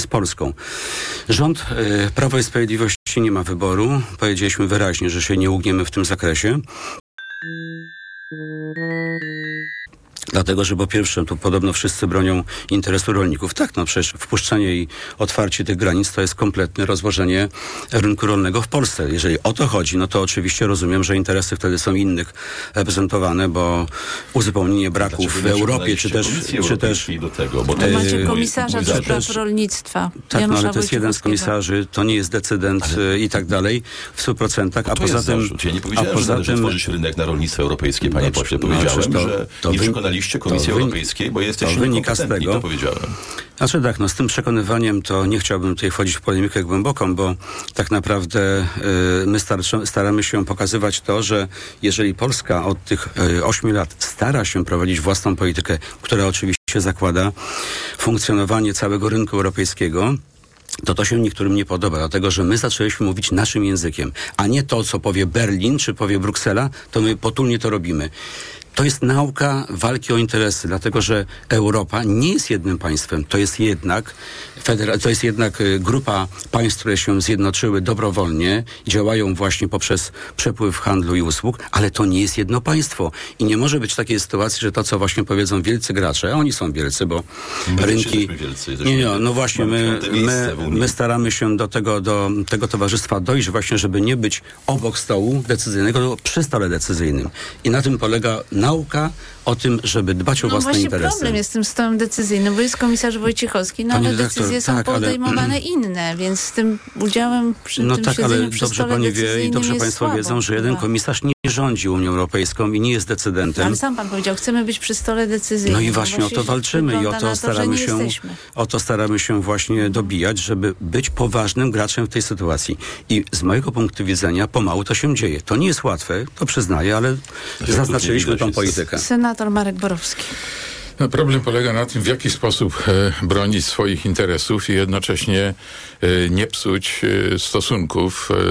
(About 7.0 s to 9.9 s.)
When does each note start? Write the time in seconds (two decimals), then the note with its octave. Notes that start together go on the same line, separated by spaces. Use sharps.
7.18 G6
7.30 G#6
7.42 E3 A6
8.31 D#3
8.76 E3 A#6
8.91 B6
9.07 A#6
9.21 D#3 A6
9.44 G#6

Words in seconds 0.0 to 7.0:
z Polską. Rząd y, Prawo i Sprawiedliwości nie ma wyboru. Powiedzieliśmy wyraźnie, że się nie ugniemy w tym zakresie.